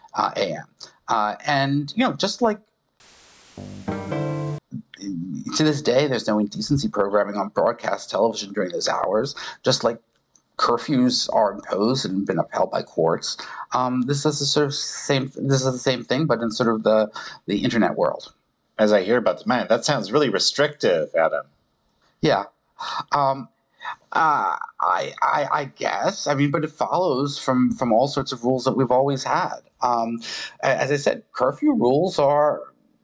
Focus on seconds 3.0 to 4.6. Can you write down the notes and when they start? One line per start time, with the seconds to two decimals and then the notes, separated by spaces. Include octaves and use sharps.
3.58 G1
3.88 G2 D#3 G3
4.12 D3 E4 C5